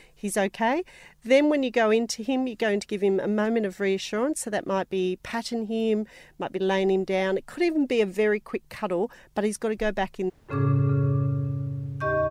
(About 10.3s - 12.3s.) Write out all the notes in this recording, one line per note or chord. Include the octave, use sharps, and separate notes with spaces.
F#2 A2 C#3 C#4 G#4 D6
C#3
D#2 G4 D#5 C#6 G6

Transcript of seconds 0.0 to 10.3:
he's okay. Then when you go into him, you're going to give him a moment of reassurance. So that might be patting him, might be laying him down. It could even be a very quick cuddle, but he's got to go back in